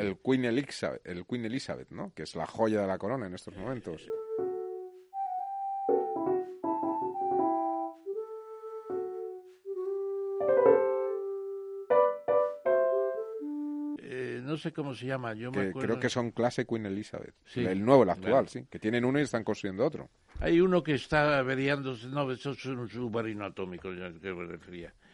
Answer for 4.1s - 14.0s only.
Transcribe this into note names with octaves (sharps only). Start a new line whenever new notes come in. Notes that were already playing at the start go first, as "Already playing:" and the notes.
Already playing: A4
F#4
G5
F#5
G5
F#4 A4
E4
F#4
E4 A5
E4 G5
A5
F#4
G5
F#4
F#4
E4
G4
A4
F#4
G4
F#4
G4
D5
C5
B4
A4 C5
B4 D5
B4 D5
F#4 C5 E5
G4
A4
D4